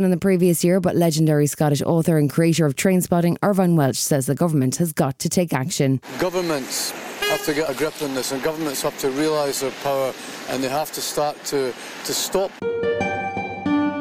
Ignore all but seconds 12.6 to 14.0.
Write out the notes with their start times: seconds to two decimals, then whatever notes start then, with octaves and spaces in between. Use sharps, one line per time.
12.62 A#4
12.83 D5
13.00 G5
13.37 G5
13.66 D4